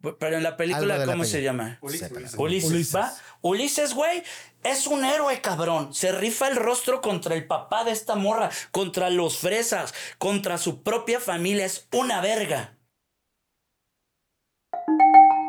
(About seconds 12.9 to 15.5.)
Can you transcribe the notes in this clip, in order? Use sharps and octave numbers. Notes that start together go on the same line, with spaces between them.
F5
D#4
G5
G5
A#5